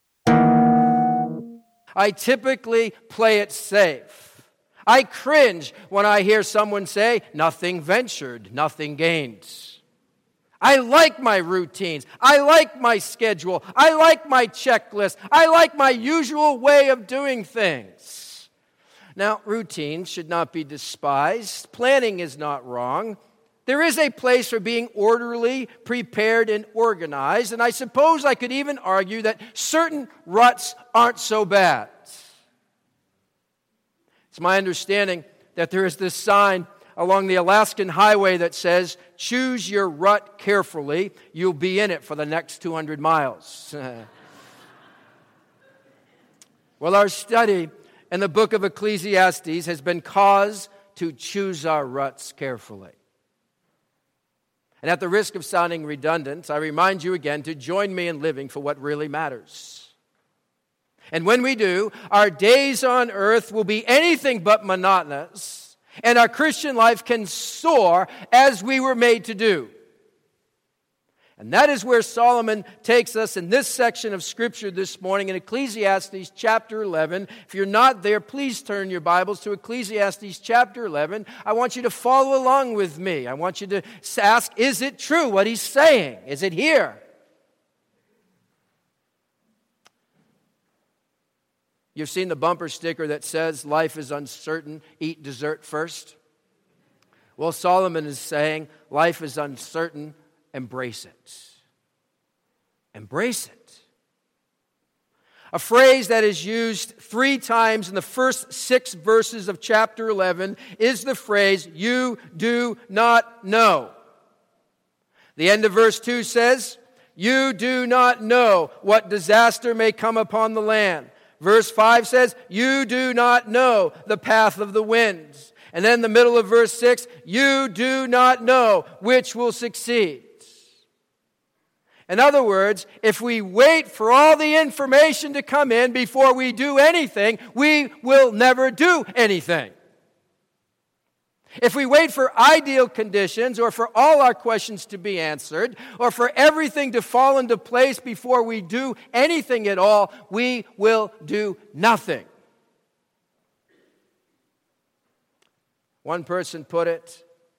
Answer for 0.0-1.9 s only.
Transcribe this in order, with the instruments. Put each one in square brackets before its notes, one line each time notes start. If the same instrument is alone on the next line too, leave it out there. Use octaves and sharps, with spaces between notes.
[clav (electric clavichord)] D#3 E3 [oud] A#3 [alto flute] F#5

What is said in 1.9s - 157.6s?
I typically play it safe. I cringe when I hear someone say, nothing ventured, nothing gained. I like my routines. I like my schedule. I like my checklist. I like my usual way of doing things. Now, routines should not be despised. Planning is not wrong. There is a place for being orderly, prepared, and organized, and I suppose I could even argue that certain ruts aren't so bad. It's my understanding that there is this sign along the Alaskan highway that says, Choose your rut carefully, you'll be in it for the next 200 miles. well, our study in the book of Ecclesiastes has been cause to choose our ruts carefully. And at the risk of sounding redundant, I remind you again to join me in living for what really matters. And when we do, our days on earth will be anything but monotonous and our Christian life can soar as we were made to do. And that is where Solomon takes us in this section of Scripture this morning in Ecclesiastes chapter 11. If you're not there, please turn your Bibles to Ecclesiastes chapter 11. I want you to follow along with me. I want you to ask, is it true what he's saying? Is it here? You've seen the bumper sticker that says, Life is uncertain, eat dessert first. Well, Solomon is saying, Life is uncertain, embrace it. Embrace it. A phrase that is used three times in the first six verses of chapter 11 is the phrase, You do not know. The end of verse 2 says, You do not know what disaster may come upon the land. Verse 5 says, You do not know the path of the winds. And then the middle of verse 6, You do not know which will succeed. In other words, if we wait for all the information to come in before we do anything, we will never do anything. If we wait for ideal conditions or for all our questions to be answered or for everything to fall into place before we do anything at all, we will do nothing. One person put it